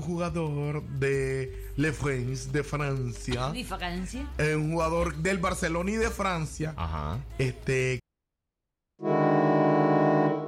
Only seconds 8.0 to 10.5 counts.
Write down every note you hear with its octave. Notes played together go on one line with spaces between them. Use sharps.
D3 D#3 G#3 E4 F#4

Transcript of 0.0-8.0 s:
jugador de Le France de Francia. Diferencia. eh, un jugador del Barcelona y de Francia. Este